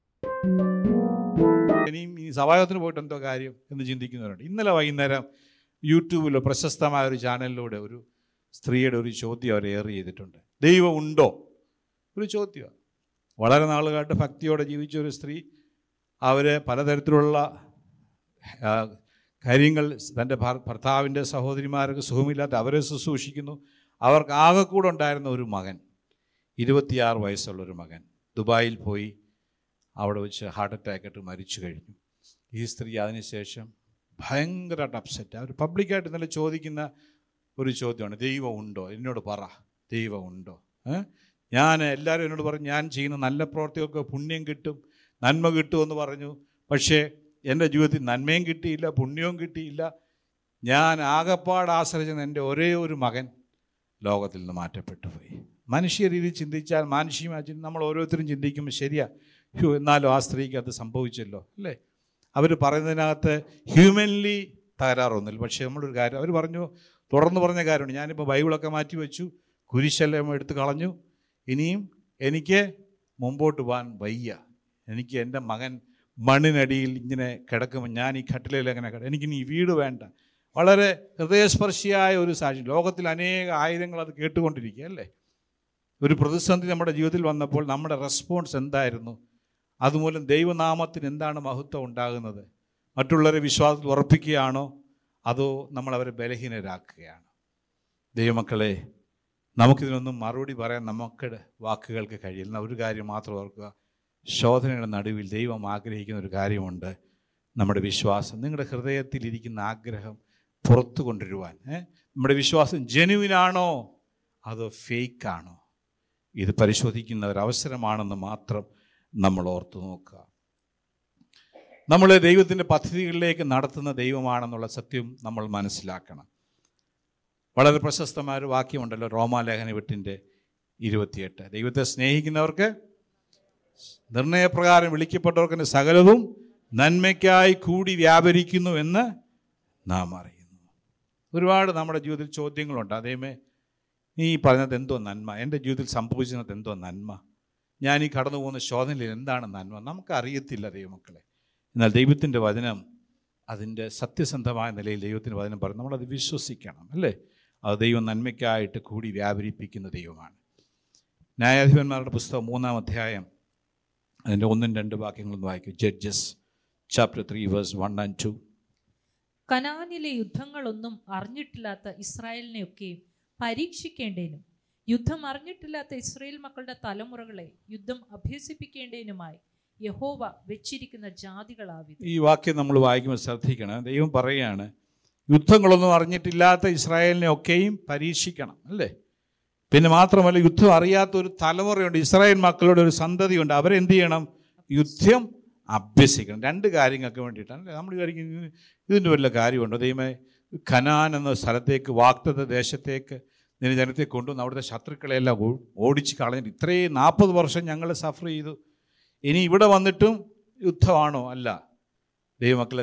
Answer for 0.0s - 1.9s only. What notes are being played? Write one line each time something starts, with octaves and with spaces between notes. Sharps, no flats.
C5
F#3
D5
G#3 A#3 B3
E3 E4 A4 B4
G#3 D#4 G4 D#5 E5